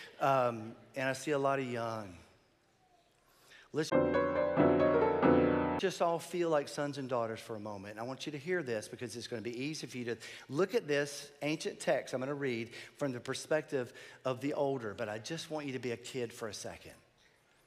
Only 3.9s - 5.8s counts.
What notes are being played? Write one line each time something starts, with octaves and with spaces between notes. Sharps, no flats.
F2 D3 F#3 B3 C5 D5
B4 C#5
C5 D5
F2 D3 F#3 B3 D5 E5
C#5 D#5
A#4
A4
F2 D3 F#3 B3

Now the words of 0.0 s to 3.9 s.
um, and I see a lot of young. Let's